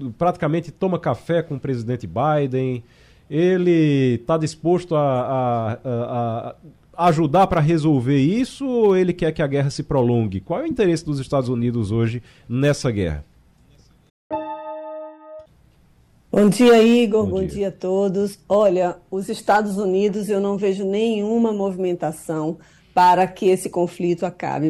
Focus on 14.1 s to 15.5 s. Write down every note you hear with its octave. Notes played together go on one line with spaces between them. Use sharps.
D#4 A5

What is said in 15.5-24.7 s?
Bom dia, Igor. Bom, Bom dia. dia. a todos. Olha, os Estados Unidos eu não vejo nenhuma movimentação para que esse conflito acabe.